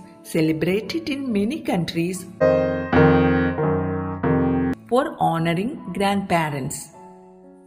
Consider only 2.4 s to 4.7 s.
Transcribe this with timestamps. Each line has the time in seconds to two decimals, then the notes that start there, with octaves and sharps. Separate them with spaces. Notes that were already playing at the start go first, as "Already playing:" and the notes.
Already playing: F2 D#3 C5 D#5
2.92 F2 D#3
3.58 D#3
3.63 F#2
4.23 F2 C3 D#3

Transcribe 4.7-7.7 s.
for honoring grandparents.